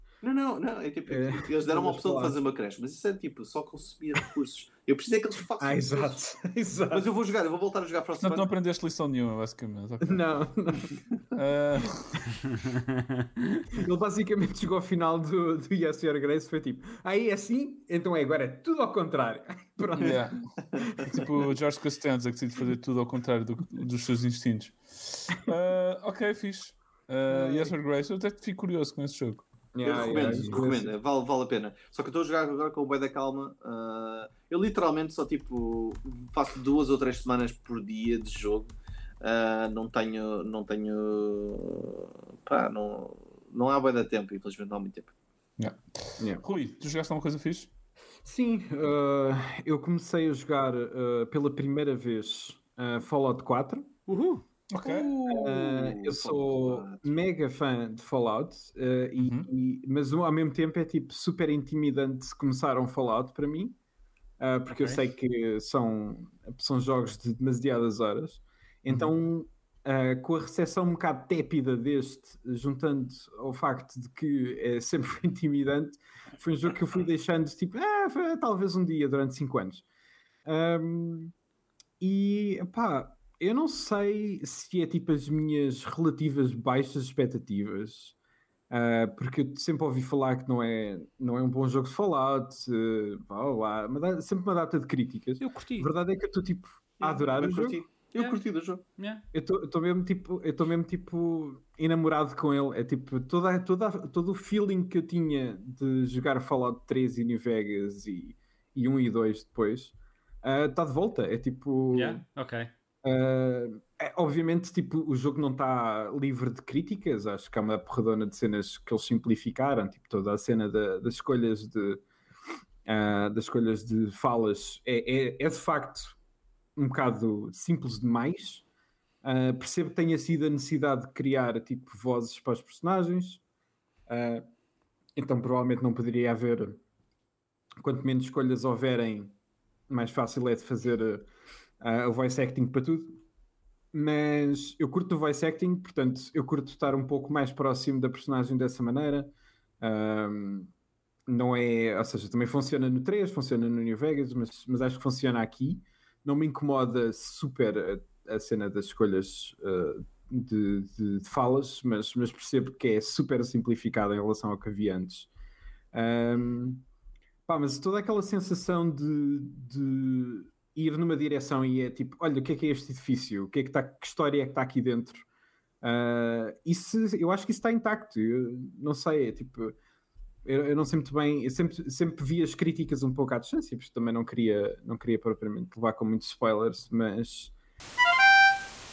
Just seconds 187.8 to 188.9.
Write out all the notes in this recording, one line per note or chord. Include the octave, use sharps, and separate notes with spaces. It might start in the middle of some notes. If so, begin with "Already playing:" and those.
B5
F5
C6
G5